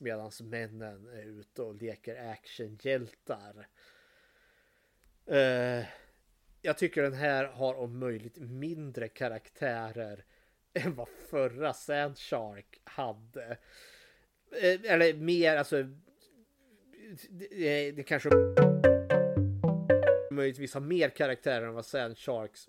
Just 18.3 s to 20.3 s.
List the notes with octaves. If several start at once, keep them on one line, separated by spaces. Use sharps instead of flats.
F#2 A4 B4
D3 F#3 A4 B4
F#2 C5 D5
D3 F#3 C5 D5
G2
E3 G3
G2 C5 D5
D5
B4 C#5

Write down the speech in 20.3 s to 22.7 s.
möjligtvis har mer karaktärer än vad Sandsharks,